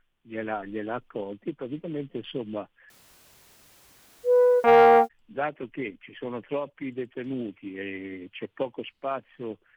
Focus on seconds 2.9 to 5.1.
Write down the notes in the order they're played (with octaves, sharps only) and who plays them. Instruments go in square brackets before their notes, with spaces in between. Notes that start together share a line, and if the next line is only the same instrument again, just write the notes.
[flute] B4
[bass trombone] A#3 [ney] A#4 [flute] G5